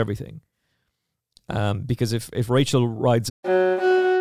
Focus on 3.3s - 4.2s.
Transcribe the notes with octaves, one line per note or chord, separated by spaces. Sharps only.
F#3
F#4